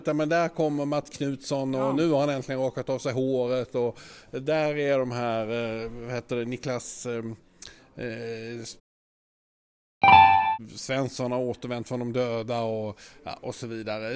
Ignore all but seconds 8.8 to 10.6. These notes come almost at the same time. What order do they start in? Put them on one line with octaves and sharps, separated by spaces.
G5 B5 A5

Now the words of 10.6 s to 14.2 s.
Svensson har återvänt från de döda och, ja, och så vidare.